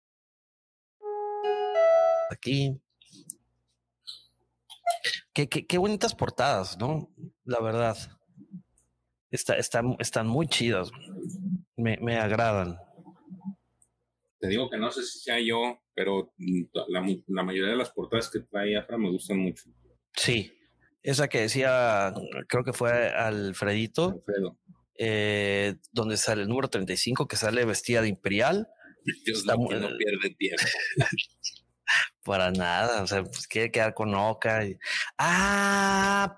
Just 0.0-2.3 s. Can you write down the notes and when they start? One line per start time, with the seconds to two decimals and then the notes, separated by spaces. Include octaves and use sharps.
1.03 G#4
1.44 G#4 F#5
1.75 E5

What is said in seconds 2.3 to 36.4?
aquí. Qué, qué, bonitas portadas, ¿no? La verdad. Está, están muy chidas. Me, me, agradan. Te digo que no sé si sea yo, pero la, la mayoría de las portadas que trae Afra me gustan mucho. Sí, esa que decía, creo que fue Alfredito, eh, donde sale el número 35, que sale vestida de imperial. Dios no pierde tiempo. Para nada, o sea, pues quiere quedar con Oka. Ah,